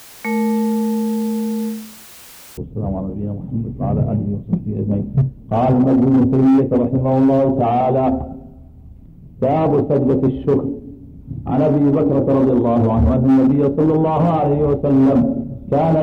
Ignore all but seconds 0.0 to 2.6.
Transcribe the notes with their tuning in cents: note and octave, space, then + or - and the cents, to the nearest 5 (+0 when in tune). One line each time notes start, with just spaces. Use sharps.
A3 -15 A#4 +0